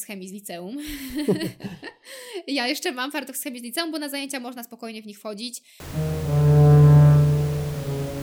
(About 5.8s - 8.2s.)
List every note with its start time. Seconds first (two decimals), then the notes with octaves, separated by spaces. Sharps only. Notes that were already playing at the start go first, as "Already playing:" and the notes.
Already playing: E2 C#3
5.93 D#3
6.29 D3
7.72 C#3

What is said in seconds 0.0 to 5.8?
z chemii z liceum. ja jeszcze mam fartuch z chemii z liceum, bo na zajęcia można spokojnie w nich wchodzić,